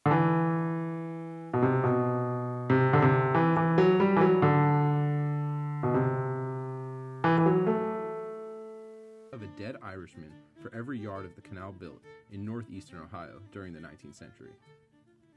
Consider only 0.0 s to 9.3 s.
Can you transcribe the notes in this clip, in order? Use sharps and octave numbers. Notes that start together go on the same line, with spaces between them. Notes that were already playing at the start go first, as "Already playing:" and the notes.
D3
E3
B2
C3
B2
C3
D3
C3
E3
E3
F#3
G3
E3
F#3
D3
B2
C3
E3
E3
F#3
A3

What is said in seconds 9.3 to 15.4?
of a dead Irishman for every yard of the canal built in northeastern Ohio during the 19th century.